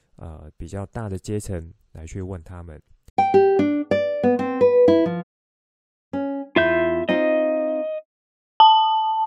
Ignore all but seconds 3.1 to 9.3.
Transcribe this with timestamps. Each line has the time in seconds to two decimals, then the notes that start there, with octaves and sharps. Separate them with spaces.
3.18 G5
3.34 G4
3.59 D4
3.91 D5
4.23 B3
4.39 C4
4.61 B4
4.88 E4
5.06 F3
6.13 C#4
6.56 E2 E4 F4 E5 G6
7.09 C4 D#4 F4 D#5
8.60 A5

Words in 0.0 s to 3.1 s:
呃比较大的阶层来去问他们，